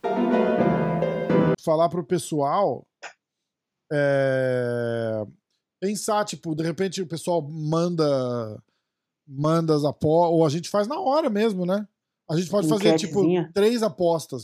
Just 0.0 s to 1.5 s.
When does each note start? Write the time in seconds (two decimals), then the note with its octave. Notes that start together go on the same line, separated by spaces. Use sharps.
0.03 G3 A#4 E5 F5
0.16 B3 F4
0.30 F#3 A3 B4 D#5 F5
0.58 C#2 E3 A3 C5 F5
1.02 C5
1.30 C3 D#3 E3 G3 G4 B4